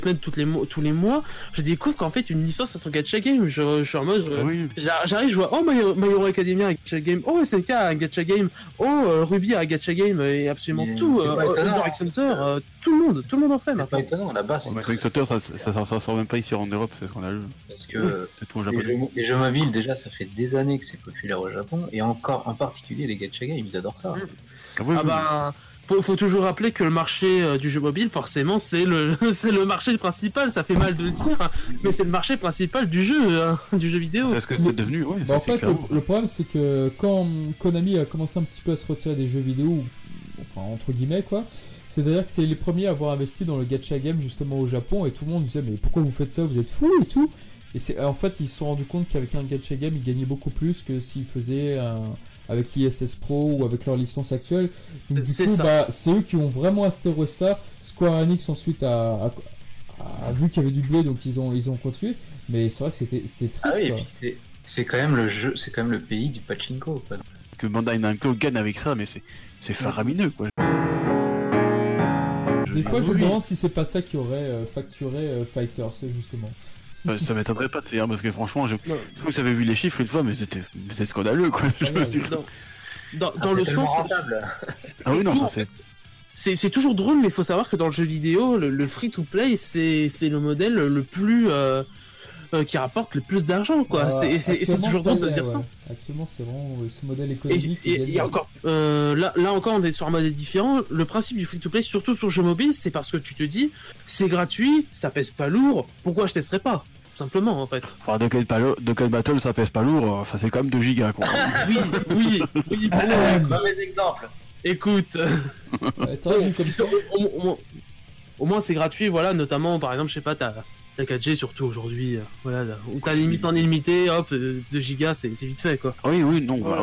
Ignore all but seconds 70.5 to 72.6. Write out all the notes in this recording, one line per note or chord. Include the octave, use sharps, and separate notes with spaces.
E1 D#2 C#3 E3
B2 G#3 C#4
A#2 G#3 D#4 G#4
E2 C#3 G#3
A#2 G#3 C#4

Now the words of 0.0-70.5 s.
semaines, toutes les tous les mois, je découvre qu'en fait une licence à son gacha game, je, je suis en mode, euh, Oui, j'arrive, je vois, oh My, My Hero Academia un gacha game, oh SNK un gacha game, oh Ruby a un gacha game, et absolument Mais tout, euh, euh, tout le monde, tout le monde en fait C'est maintenant. pas étonnant, là-bas, Sauter, ça, ça, ça, ça sort même pas ici en Europe, c'est scandaleux. parce que C'est tout les jeux, les jeux mobiles, déjà, ça fait des années que c'est populaire au Japon, et encore, en particulier, les gacha games, ils adorent ça. Mm. Ah, oui, Ah oui. bah, faut, faut toujours rappeler que le marché euh, du jeu mobile, forcément, c'est le, c'est le marché principal, ça fait mal de le dire, hein, mais c'est le marché principal du jeu, hein, du jeu vidéo. C'est ce que c'est devenu, ouais. Bah, en fait, le, problème, c'est que quand Konami a commencé un petit peu à se retirer des jeux vidéo, enfin entre guillemets quoi, c'est-à-dire que c'est les premiers à avoir investi dans le gacha game justement au Japon et tout le monde disait mais pourquoi vous faites ça, vous êtes fous et tout. Et c'est en fait ils se sont rendus compte qu'avec un gacha game ils gagnaient beaucoup plus que s'ils faisaient un- avec ISS Pro ou avec leur licence actuelle. Donc du C'est coup bah c'est eux qui ont vraiment instauré ça. Square Enix ensuite a, a- a vu qu'il y avait du blé donc ils ont ils ont continué. Mais c'est vrai que c'était c'était triste Ah oui, et quoi. puis c'est. C'est quand même le jeu, c'est quand même le pays du pachinko. Quoi. Que Bandai Namco gagne avec ça, mais c'est c'est faramineux, quoi.